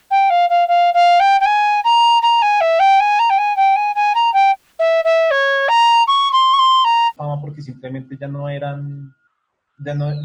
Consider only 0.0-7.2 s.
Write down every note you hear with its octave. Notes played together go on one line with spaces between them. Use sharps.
G5
F5
F5
F5
F5
G5
G5
G#5
A#5
A#5
G#5
E5
G5
G#5
A#5
G5
G#5
G5
G#5
G#5
A#5
G5
E5
E5
C#5
A#5
C#6
C6
C#6
C6
A#5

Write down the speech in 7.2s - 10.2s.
fama porque simplemente ya no eran, ya no,